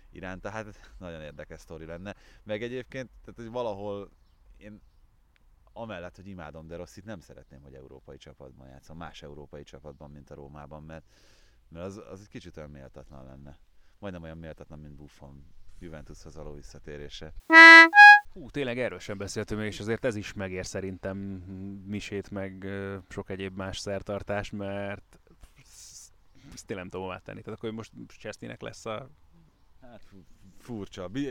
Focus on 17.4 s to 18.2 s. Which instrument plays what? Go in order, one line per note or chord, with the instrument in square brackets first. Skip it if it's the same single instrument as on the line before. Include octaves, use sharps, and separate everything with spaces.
[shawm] E4
G#5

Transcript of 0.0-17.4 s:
iránta, hát nagyon érdekes sztori lenne. Meg egyébként, tehát hogy valahol én amellett, hogy imádom De Rossit, nem szeretném, hogy európai csapatban játszom, más európai csapatban, mint a Rómában, mert, mert az, az egy kicsit olyan méltatlan lenne. Majdnem olyan méltatlan, mint Buffon Juventushoz való visszatérése.